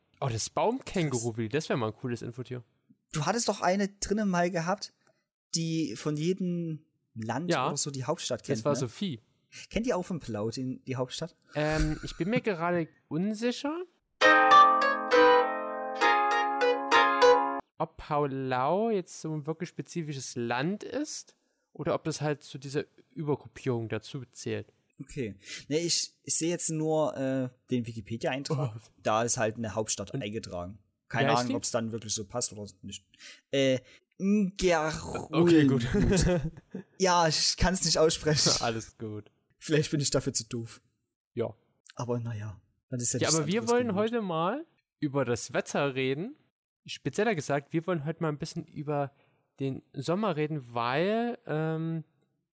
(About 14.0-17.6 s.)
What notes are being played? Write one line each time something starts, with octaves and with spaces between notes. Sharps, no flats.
A3 C4 D#4 D#5
D5
C#5
A3 C4 D#4 B4
C#4 F4 G#4 A#4
A#4
B4
C#4 F4 G#4 A#4
B4